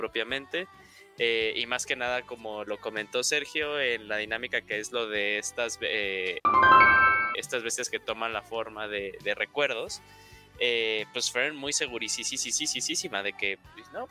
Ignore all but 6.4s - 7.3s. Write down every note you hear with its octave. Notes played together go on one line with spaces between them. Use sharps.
D6
C6
G6
E6
C#7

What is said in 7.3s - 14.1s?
estas bestias que toman la forma de, de recuerdos, eh, pues Fern muy segurísima de que, pues, no,